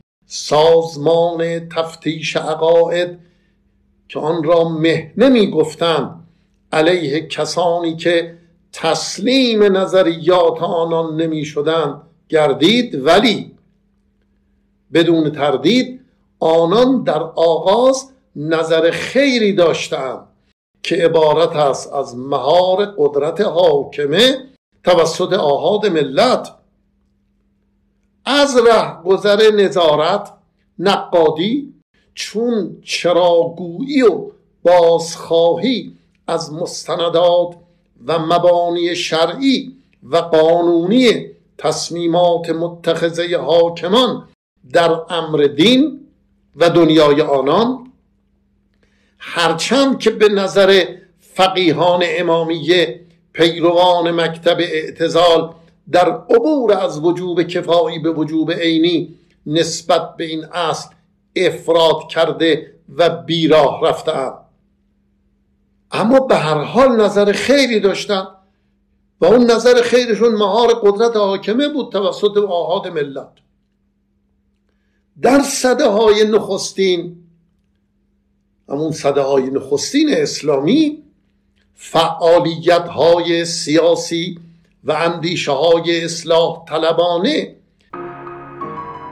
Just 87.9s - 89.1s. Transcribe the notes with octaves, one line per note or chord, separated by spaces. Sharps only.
C#2 C#3 F3 D#6
D#6
F#2 D#3 G#3 C#6
B5
B5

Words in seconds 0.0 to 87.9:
سازمان تفتیش عقاید که آن را مهنه می گفتند علیه کسانی که تسلیم نظریات آنان نمی شدند گردید ولی بدون تردید آنان در آغاز نظر خیری داشتند که عبارت است از مهار قدرت حاکمه توسط آهاد ملت از ره گذر نظارت نقادی چون چراگویی و بازخواهی از مستندات و مبانی شرعی و قانونی تصمیمات متخذه حاکمان در امر دین و دنیای آنان هرچند که به نظر فقیهان امامیه پیروان مکتب اعتزال در عبور از وجوب کفایی به وجوب عینی نسبت به این اصل افراد کرده و بیراه رفتن اما به هر حال نظر خیری داشتن و اون نظر خیرشون مهار قدرت حاکمه بود توسط آهاد ملت. در صده های نخستین همون صده های نخستین اسلامی فعالیت های سیاسی و اندیشه های اصلاح طلبانه